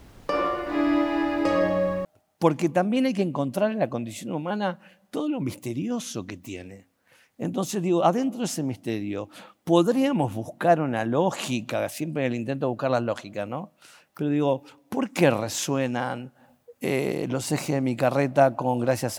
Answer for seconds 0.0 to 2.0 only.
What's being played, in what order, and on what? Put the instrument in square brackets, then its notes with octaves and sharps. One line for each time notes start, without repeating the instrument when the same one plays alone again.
[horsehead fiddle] F4 F#4 [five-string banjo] D5
[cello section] D4 [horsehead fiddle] E4 G#4
[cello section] F#2 [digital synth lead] C#5 [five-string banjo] D#5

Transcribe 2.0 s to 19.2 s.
porque también hay que encontrar en la condición humana todo lo misterioso que tiene. Entonces digo, adentro de ese misterio, podríamos buscar una lógica, siempre en el intento de buscar la lógica, ¿no? Pero digo, ¿por qué resuenan eh, los ejes de mi carreta con gracias